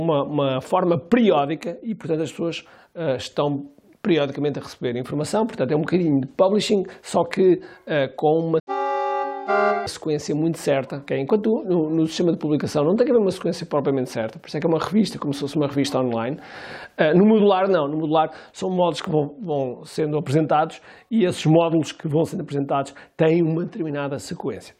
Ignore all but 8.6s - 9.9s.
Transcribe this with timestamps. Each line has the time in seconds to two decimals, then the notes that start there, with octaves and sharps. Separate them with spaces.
8.68 C#4 G4
9.48 G#3 G4 F5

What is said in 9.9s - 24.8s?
sequência muito certa. Okay? Enquanto no, no, sistema de publicação não tem que haver uma sequência propriamente certa, por isso é que é uma revista, como se fosse uma revista online. Uh, no modular não, no modular são módulos que vão, vão, sendo apresentados e esses módulos que vão sendo apresentados têm uma determinada sequência.